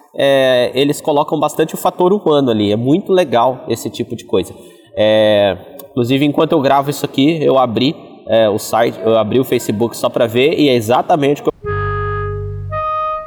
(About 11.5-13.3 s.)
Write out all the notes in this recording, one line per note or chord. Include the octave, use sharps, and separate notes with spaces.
D1 G1 G#4
D#5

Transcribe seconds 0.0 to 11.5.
é, eles colocam bastante o fator humano ali. É muito legal esse tipo de coisa. É, inclusive, enquanto eu gravo isso aqui, eu abri é, o site, eu abri o Facebook só para ver e é exatamente o que